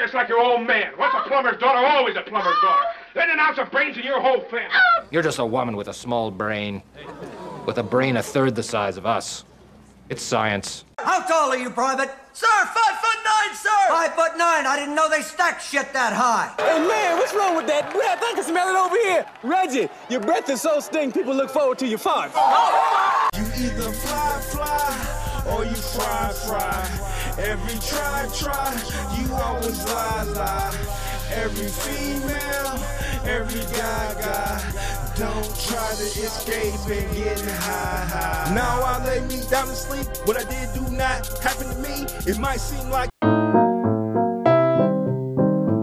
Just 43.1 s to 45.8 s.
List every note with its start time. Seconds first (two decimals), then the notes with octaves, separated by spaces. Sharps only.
43.22 A2 D#4
43.53 F#3 A#3
43.84 A2
44.14 F#3 A#3
44.46 C3 E4
44.76 D#3 G3 C4
45.06 C3
45.37 D#3 G3 C4
45.67 A2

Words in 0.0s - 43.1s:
just like your old man. What's a plumber's daughter? Always a plumber's daughter. Then an ounce of brains in your whole family. You're just a woman with a small brain. With a brain a third the size of us. It's science. How tall are you, Private? Sir, five foot nine, sir! Five foot nine. I didn't know they stacked shit that high. Hey, man, what's wrong with that breath? I can smell it over here. Reggie, your breath is so stink, people look forward to your farts. Oh, you either fly, fly, or you fry, fry. Every try, try, you always lie, lie. Every female, every guy, guy. Don't try to escape and get high, high. Now I lay me down to sleep. What I did do not happen to me. It might seem like